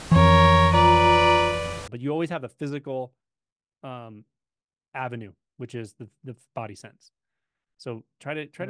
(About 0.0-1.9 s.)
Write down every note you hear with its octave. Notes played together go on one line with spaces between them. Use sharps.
F2 E3 A#4 C#5
F4 B4 D5 A#5